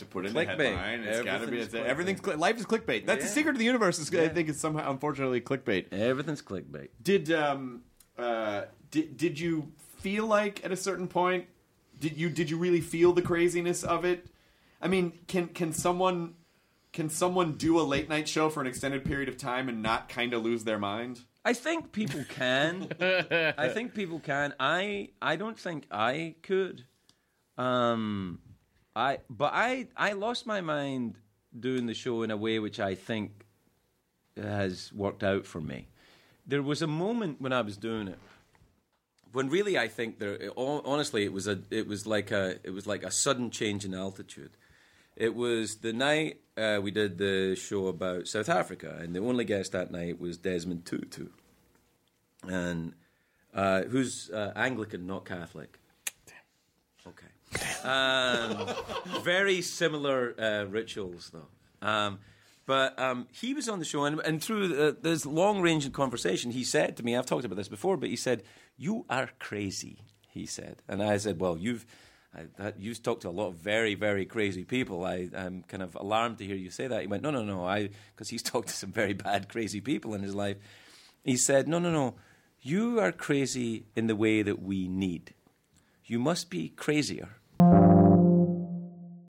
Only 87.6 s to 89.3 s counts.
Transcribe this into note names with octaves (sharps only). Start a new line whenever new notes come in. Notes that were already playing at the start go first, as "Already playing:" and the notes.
Already playing: F3
G2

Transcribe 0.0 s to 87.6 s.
to put it in the headline. It's got to be Everything's it's, everything's cli- life is clickbait. That's the secret of the universe. Is I think it's somehow unfortunately clickbait. Everything's clickbait. Did um uh did did you feel like at a certain point did you did you really feel the craziness of it? I mean, can can someone can someone do a late night show for an extended period of time and not kind of lose their mind? I think people can. I think people can. I I don't think I could. Um, I but I I lost my mind doing the show in a way which I think has worked out for me. There was a moment when I was doing it when really I think there honestly it was a it was like a it was like a sudden change in altitude. It was the night uh, we did the show about South Africa, and the only guest that night was Desmond Tutu, and uh, who's uh, Anglican, not Catholic. Okay. Um, very similar uh, rituals, though. Um, but um, he was on the show, and, and through uh, this long range conversation, he said to me, I've talked about this before, but he said, You are crazy, he said. And I said, Well, you've. I, that, you've talked to a lot of very, very crazy people. I, I'm kind of alarmed to hear you say that. He went, no, no, no, I because he's talked to some very bad, crazy people in his life. He said, no, no, no, you are crazy in the way that we need. You must be crazier.